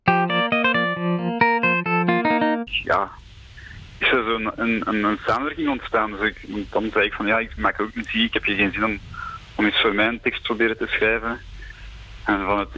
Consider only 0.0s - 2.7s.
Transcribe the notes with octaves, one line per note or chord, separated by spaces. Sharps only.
F3 G4
A#3 D5
A#3 D#5
C5
F3 D5
F3
A#3
A#3 A#4
F3 C5
F3 A4
A#3 F4
D#4
A#3
D#4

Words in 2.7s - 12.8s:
ja, is er zo'n een, een, een, samenwerking ontstaan. Dus ik, dan zei ik van, ja, ik maak ook muziek. Ik heb hier geen zin om, om eens voor mij een tekst proberen te schrijven. En van het